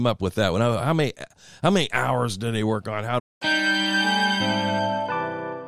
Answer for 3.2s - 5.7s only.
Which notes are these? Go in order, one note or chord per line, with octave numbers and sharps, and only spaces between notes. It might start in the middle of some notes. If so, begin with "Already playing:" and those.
G3 D#4 G6
A3 G#5
G#2 C4 D5 E5 A5
C3 E3 B4 A5 D6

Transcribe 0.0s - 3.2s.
up with that one? How many how many hours did they work on? How